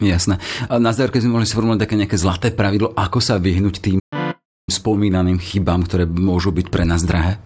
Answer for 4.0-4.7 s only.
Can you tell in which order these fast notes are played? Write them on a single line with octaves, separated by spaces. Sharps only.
D3 B3 F3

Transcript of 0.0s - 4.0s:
Jasné. A na záver, keď sme mohli sformulovať také nejaké zlaté pravidlo, ako sa vyhnúť tým